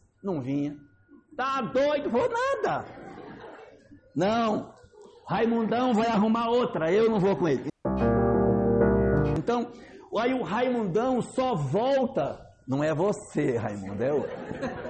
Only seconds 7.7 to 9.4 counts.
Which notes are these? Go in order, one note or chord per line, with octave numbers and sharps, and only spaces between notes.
C2
A#2
G3
C2
C2
A#2
C2
A#2
D3